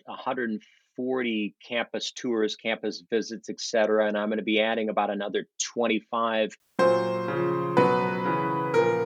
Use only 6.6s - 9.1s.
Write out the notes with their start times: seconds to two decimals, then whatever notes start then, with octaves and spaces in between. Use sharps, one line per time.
6.79 A#2 F#3 C5
7.28 C#3 F3
7.77 B2 F#3 B4
8.25 C#3 E3
8.74 A#2 F3 A#4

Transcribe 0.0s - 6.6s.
140 campus tours campus visits etc and i'm going to be adding about another 25